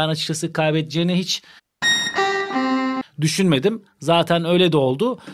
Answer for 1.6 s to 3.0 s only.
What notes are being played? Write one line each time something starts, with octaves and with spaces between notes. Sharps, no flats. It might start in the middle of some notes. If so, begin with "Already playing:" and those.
A#6
G4
C4